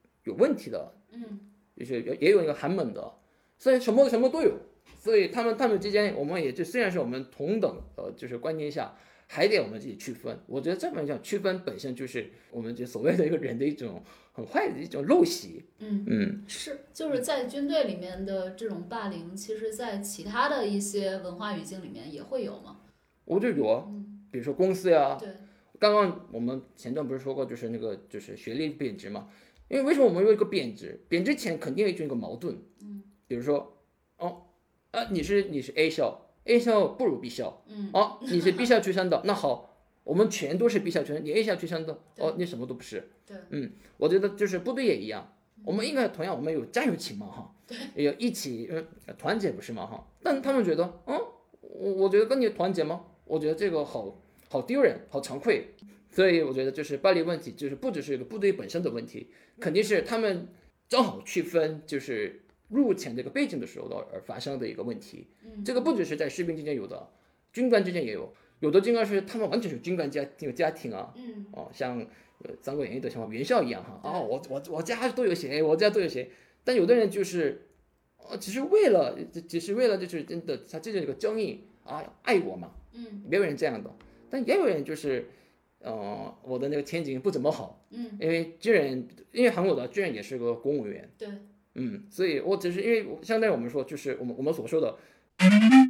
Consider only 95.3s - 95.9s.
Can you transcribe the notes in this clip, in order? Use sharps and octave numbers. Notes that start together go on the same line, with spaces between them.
F#3
G#3
A3
C4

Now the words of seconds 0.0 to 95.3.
有问题的，嗯，就是也也有那个寒门的，所以什么什么都有，所以他们他们之间我们也就虽然是我们同等呃就是观念下。还得我们自己区分。我觉得这本讲区分本身就是我们就所谓的一个人的一种很坏的一种陋习。嗯嗯，是，就是在军队里面的这种霸凌，其实在其他的一些文化语境里面也会有吗？我就有啊，嗯，比如说公司呀，对，刚刚我们前段不是说过，就是那个就是学历贬值嘛？因为为什么我们有一个贬值？贬值前肯定有一个矛盾，嗯，比如说，哦，啊，你是你是 A 校，A 校不如 B 校，嗯，哦，你是 B 校出身的，那好，我们全都是 B 校出身，你 A 校出身的，哦，你什么都不是，对，嗯，我觉得就是部队也一样，我们应该同样我们有战友情嘛哈，对，要一起呃团结不是嘛哈，但他们觉得，嗯，我我觉得跟你团结吗？我觉得这个好好丢人，好惭愧。所以我觉得就是暴力问题，就是不只是一个部队本身的问题，肯定是他们正好区分就是入前这个背景的时候的而发生的一个问题。嗯，这个不只是在士兵之间有的，军官之间也有，有的军官是他们完全是军官家这个家庭啊，嗯，哦，像呃《三国演义》的像袁绍一样哈，对。哦，我我我家都有谁，我家都有谁，但有的人就是，呃，只是为了只只是为了就是真的他这个正义啊，爱我嘛，嗯，也有人这样的，但也有人就是，呃，我的那个前景不怎么好，嗯，因为军人，因为韩国的军人也是个公务员，对，嗯，所以我只是因为相当于我们说，就是我们我们所说的